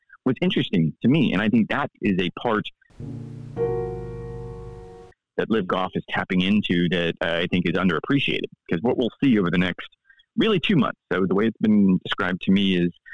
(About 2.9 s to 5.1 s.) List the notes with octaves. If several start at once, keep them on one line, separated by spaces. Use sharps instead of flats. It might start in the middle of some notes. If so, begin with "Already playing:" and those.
A#2 D3 C#4
G#1 B2 F3 F#4 A#4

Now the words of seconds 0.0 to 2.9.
was interesting to me, and I think that is a part